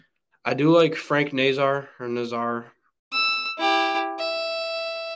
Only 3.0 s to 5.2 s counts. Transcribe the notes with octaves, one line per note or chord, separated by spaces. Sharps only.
E6
E4 G4
E5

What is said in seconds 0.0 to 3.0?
I do like Frank Nazar or Nazar,